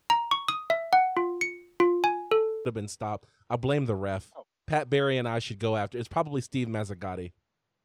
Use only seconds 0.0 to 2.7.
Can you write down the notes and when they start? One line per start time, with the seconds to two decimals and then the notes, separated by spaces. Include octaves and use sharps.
0.10 A#5
0.31 C#6
0.48 D#6
0.70 E5
0.93 F#5
1.17 F4
1.41 C#7
1.80 F4
2.04 G#5
2.31 A4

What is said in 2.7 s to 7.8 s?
have been stopped. I blame the ref. Oh. Pat Barry and I should go after. It's probably Steve Mazzagatti.